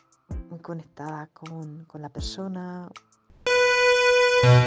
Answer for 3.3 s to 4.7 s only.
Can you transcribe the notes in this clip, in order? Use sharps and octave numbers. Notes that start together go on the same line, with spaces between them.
B4
B2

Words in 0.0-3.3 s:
muy conectada con, con la persona,